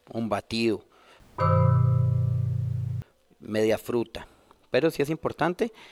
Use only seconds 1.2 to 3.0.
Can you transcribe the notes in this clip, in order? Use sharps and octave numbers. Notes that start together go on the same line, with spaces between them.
G2 B2 D#3 C5 D6 E6